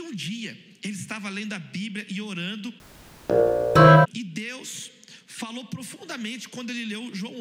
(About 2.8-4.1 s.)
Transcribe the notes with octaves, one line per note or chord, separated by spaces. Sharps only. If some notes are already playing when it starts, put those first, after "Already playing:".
A#1
D#3 E4 C5 C#5 E5 F5 G6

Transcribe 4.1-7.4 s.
e Deus falou profundamente quando ele leu João